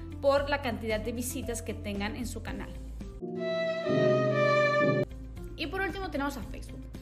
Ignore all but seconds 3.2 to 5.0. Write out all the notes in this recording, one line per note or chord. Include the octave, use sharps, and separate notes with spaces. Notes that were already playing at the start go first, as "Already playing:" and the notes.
Already playing: F3 A#3 D#4 F#4
E5
C3 D#3 G#3 C#4 F#4 D#5
D5
C3 D#3 G#3 C#4 F#4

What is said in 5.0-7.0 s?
Y por último tenemos a Facebook,